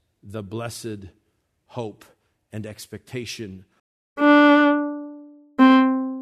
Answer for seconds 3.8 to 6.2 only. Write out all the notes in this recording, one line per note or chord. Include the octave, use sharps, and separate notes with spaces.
D4
C4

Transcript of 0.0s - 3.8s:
the blessed hope and expectation